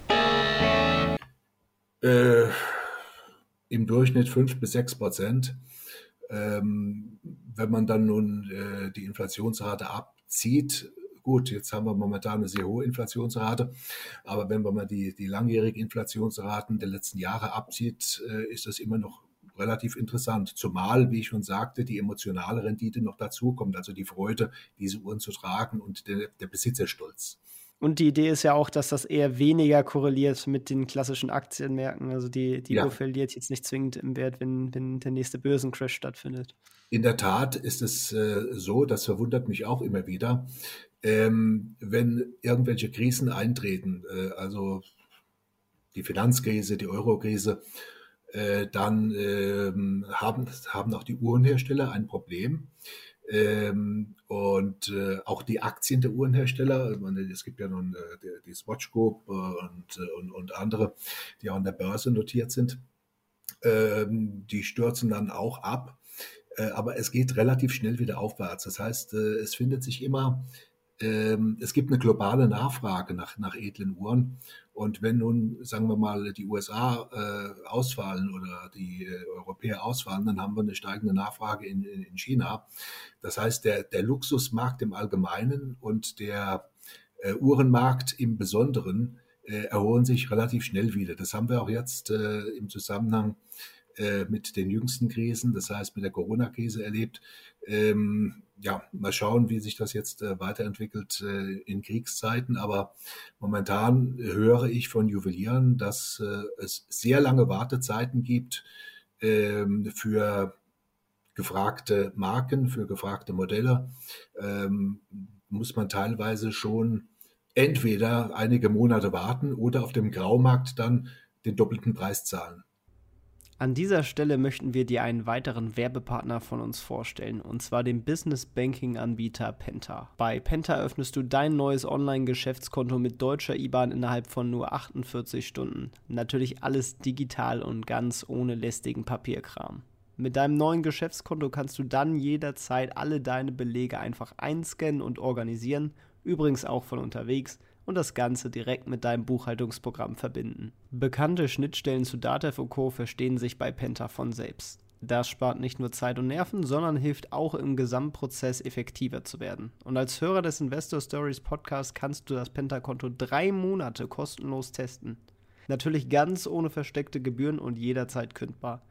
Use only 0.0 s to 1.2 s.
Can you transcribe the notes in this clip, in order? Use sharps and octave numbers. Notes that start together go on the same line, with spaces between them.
A#3 G#4 D5 E5
E2 A3 C#4